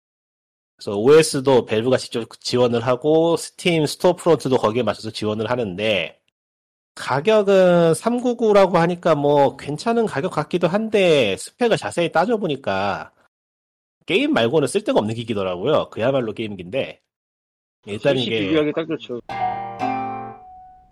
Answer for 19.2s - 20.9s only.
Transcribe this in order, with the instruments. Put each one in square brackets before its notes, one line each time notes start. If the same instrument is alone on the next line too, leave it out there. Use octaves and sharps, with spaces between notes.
[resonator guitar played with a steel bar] A#2 G3 A#3 [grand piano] G5
[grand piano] F#5
G5
[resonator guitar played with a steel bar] A#2 A3 C4 G4 [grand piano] F#5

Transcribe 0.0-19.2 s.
그래서 OS도 Valve가 직접 지원을 하고 Steam store front도 거기에 맞춰서 지원을 하는데 가격은 399라고 하니까 뭐 괜찮은 가격 같기도 한데 스펙을 자세히 따져보니까 게임 말고는 쓸데가 없는 기기더라고요. 그야말로 게임기인데 일단 이게 비교하기 딱 좋죠.